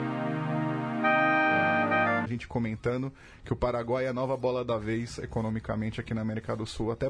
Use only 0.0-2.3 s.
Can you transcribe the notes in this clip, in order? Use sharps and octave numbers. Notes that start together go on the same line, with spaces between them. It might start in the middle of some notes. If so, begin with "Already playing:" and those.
Already playing: C3 D#3 A#3 D#4
D#5 G5
G#2 F3 A#3 D4
D#5 G5
D5 F5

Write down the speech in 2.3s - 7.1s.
gente comentando que o Paraguai é a nova bola da vez economicamente aqui na América do Sul, até